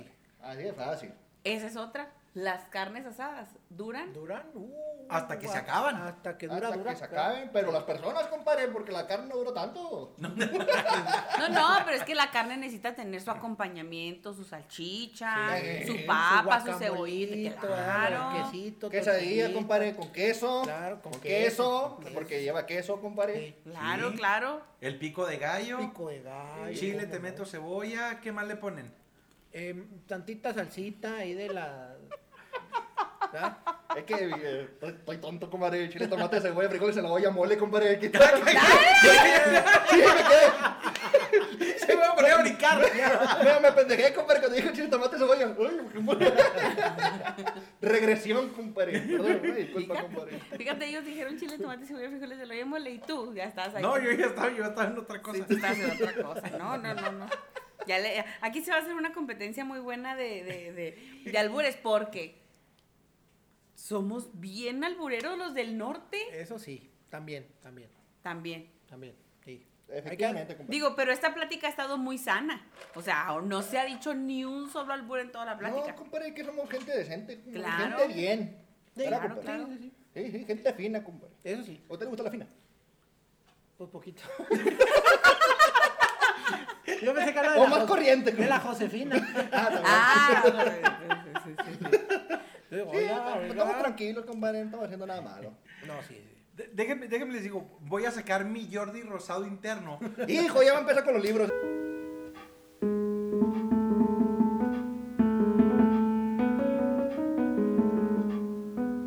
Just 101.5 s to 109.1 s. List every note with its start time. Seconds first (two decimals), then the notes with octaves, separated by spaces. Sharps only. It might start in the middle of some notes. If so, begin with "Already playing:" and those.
Already playing: G#4 B4
101.63 D#4
102.82 G#3
103.32 G#3
103.41 A3
103.71 A3
103.90 G#3
104.00 A3
104.20 A3
104.40 A3
104.60 B3
105.19 A3
105.40 G#3
105.59 A3
105.70 B3
105.79 A3
106.39 B3
106.59 C#4
106.78 B3
106.98 C#4
107.17 D#4
107.38 B3
107.58 G#3
107.78 A3
107.97 G#3
108.17 G#3
108.77 B3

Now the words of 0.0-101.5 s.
Sí. Así de fácil. Esa es otra, las carnes asadas duran. Duran. uh, Hasta que se acaban. Hasta que dura, hasta dura. que se acaben, pero las personas, compadre, porque la carne no dura tanto. No, no, pero es que la carne necesita tener su acompañamiento, su salchicha, Sí, su papa, su cebollita, claro. quesito, Quesadilla, compadre, con queso. Claro, con con queso, porque lleva queso, compadre. Sí. Claro, Sí. claro. El pico de gallo. Pico de gallo. Chile, te meto cebolla. ¿Qué más le ponen? Eh, tantita salsita ahí de la. ¿verdad? Es que eh, estoy, estoy tonto, compadre. Chile, tomate, cebolla, frijoles, cebolla, mole, compadre. ¿Qué Sí, me quedé. Se me va a poner a brincar. Me, me pendejé, compadre, cuando dijo chile, tomate, cebolla. Uy, Regresión, compadre. Perdón, disculpa, compadre. Fíjate, ellos dijeron chile, tomate, cebolla, frijoles, de lo mole y tú ya estás ahí. No, yo ya estaba, yo estaba en otra cosa. Sí, tú estás en otra cosa. No, no, no, no. Ya le, aquí se va a hacer una competencia muy buena de, de, de, de albures porque somos bien albureros los del norte Eso sí, también, también, también. también. Sí. Efectivamente, compadre. Digo, pero esta plática ha estado muy sana. O sea, no se ha dicho ni un solo albur en toda la plática. No, compadre, que somos gente decente, Claro. gente bien. Sí, ¿Verdad, claro, compadre? claro. Sí, sí, Sí, sí, gente fina, compadre. Eso sí, ¿O te gusta la fina? pues poquito. Yo pensé que era de O la más corriente, De la. Josefina. Ah, sí, sí, sí, sí. Sí, Oiga, oiga. estamos tranquilos, compadre, no estamos haciendo nada malo. No, sí, sí. De- Déjenme, déjenme les digo, voy a sacar mi Jordi Rosado interno. Hijo, ya va a empezar con los libros.